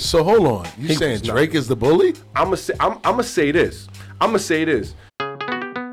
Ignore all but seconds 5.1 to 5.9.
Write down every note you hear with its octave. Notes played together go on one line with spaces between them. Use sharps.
C#3 G#4
G#4
B3 F#4
G4
B3